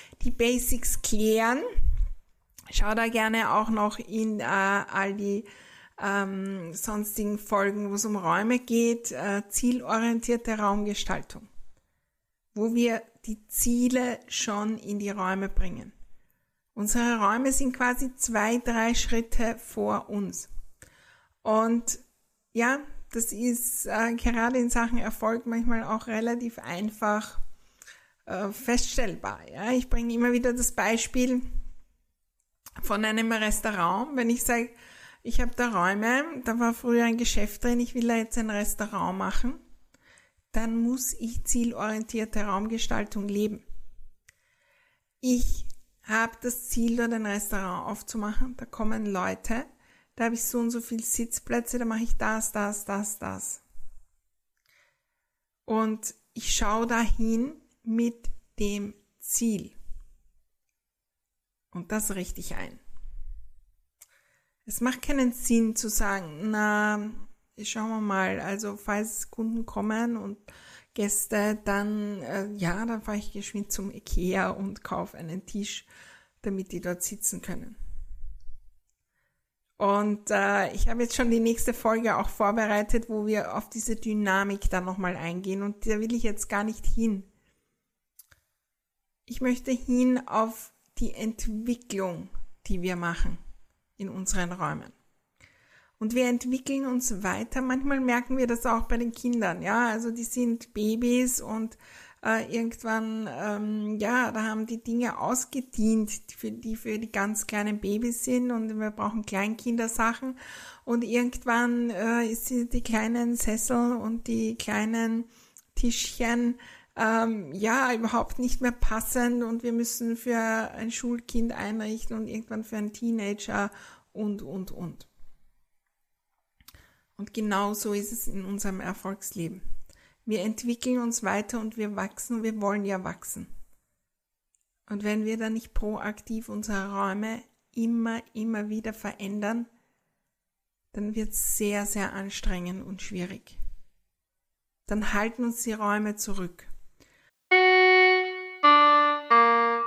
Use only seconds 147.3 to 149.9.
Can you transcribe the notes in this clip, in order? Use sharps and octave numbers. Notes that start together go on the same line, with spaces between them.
F#4
D4
A#3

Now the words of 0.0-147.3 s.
die Basics klären. Schau da gerne auch noch in äh, all die ähm, sonstigen Folgen, wo es um Räume geht, äh, zielorientierte Raumgestaltung, wo wir die Ziele schon in die Räume bringen. Unsere Räume sind quasi zwei, drei Schritte vor uns. Und ja, das ist äh, gerade in Sachen Erfolg manchmal auch relativ einfach äh, feststellbar. Ja? Ich bringe immer wieder das Beispiel von einem Restaurant, wenn ich sage, ich habe da Räume, da war früher ein Geschäft drin, ich will da jetzt ein Restaurant machen, dann muss ich zielorientierte Raumgestaltung leben. Ich habe das Ziel, dort ein Restaurant aufzumachen, da kommen Leute, da habe ich so und so viel Sitzplätze, da mache ich das, das, das, das. Und ich schaue dahin mit dem Ziel. Und das richte ich ein. Es macht keinen Sinn zu sagen, na, schauen wir mal, also falls Kunden kommen und Gäste, dann äh, ja, dann fahre ich geschwind zum Ikea und kaufe einen Tisch, damit die dort sitzen können. Und äh, ich habe jetzt schon die nächste Folge auch vorbereitet, wo wir auf diese Dynamik dann nochmal eingehen und da will ich jetzt gar nicht hin. Ich möchte hin auf die Entwicklung, die wir machen in unseren Räumen. Und wir entwickeln uns weiter. Manchmal merken wir das auch bei den Kindern. Ja, also die sind Babys und äh, irgendwann, ähm, ja, da haben die Dinge ausgedient, für die für die ganz kleinen Babys sind und wir brauchen Kleinkindersachen. Und irgendwann äh, ist die kleinen Sessel und die kleinen Tischchen ähm, ja überhaupt nicht mehr passend und wir müssen für ein Schulkind einrichten und irgendwann für einen Teenager und, und, und. Und genau so ist es in unserem Erfolgsleben. Wir entwickeln uns weiter und wir wachsen, wir wollen ja wachsen. Und wenn wir dann nicht proaktiv unsere Räume immer, immer wieder verändern, dann wird es sehr, sehr anstrengend und schwierig. Dann halten uns die Räume zurück.